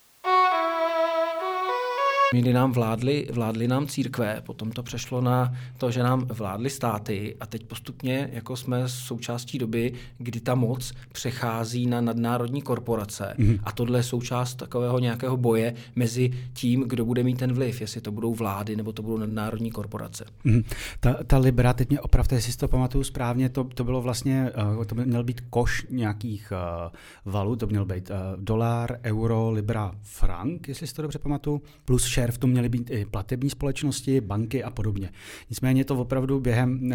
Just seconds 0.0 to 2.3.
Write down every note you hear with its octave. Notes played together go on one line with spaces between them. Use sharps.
F#4
E4
F#4
B4
C#5